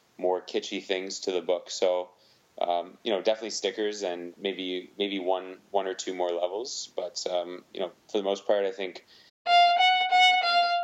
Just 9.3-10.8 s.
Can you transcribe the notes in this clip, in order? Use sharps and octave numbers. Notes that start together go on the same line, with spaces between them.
F5
F#5
F#5
F5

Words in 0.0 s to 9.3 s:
more kitschy things to the book. So, um, you know, definitely stickers and maybe maybe one one or two more levels. But um, you know, for the most part, I think